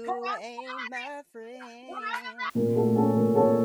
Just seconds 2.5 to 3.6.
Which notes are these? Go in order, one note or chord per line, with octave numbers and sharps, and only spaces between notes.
A#2 A#4
A3 A4
C#4 A4
A#2 A#4
A#2 A4 C#5